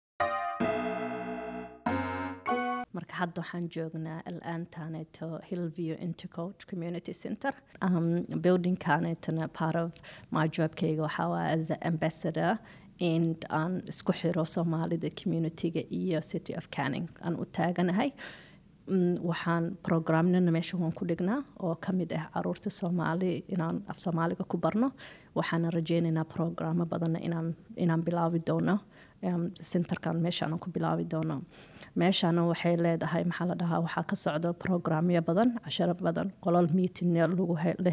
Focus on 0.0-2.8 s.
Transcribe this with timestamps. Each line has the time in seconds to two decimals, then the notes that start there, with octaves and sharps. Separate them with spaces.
0.20 D5 F5 G5 C6 D#6 A#6
0.60 B1 E5
1.86 F#2 C4
2.46 B3 F#5 C#6 C#7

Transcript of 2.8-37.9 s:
Marka hadda waxaan joognaa al-aantaneto hillview intercote community center. Um, buildingkanetona part of my jobkeyga waxaa as ambassador in aan isku xiro soomaalida communitiga iyo city of canning. Aan u taaganahay waxaan programnana meesha waan ku dhignaa oo ka mid ah carruurta soomaali inaan af soomaaliga ku barno. Waxaana rajeynaynaa programo badanna inaan bilaabi doono centerkan meeshaan ku bilaabi doono meeshana waxay leedahay maxaa la dhahaa waxaa ka socda programyo badan casharo badan qolol meeting